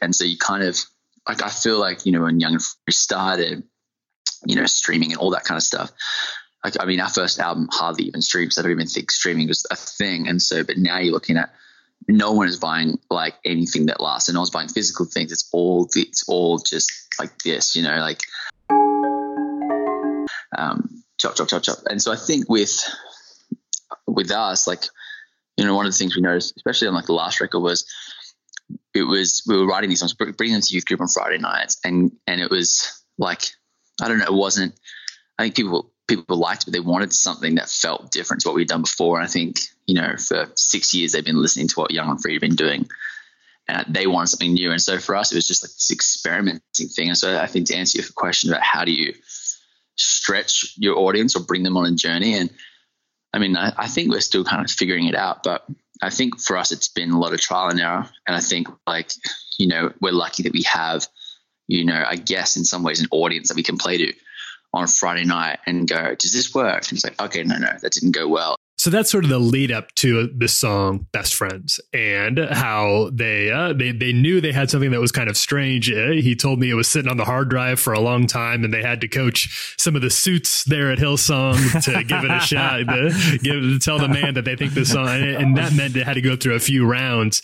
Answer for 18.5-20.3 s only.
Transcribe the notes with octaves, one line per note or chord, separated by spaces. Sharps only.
D4 G#4 G#5
C#5
D4
F#5
E4 G#4 E5
F#4 F#5
D4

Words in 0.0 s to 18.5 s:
And so you kind of like, I feel like, you know, when Young started, you know, streaming and all that kind of stuff. Like, I mean, our first album hardly even streams. I don't even think streaming was a thing. And so, but now you're looking at no one is buying like anything that lasts, and no one's buying physical things. It's all it's all just like this, you know, like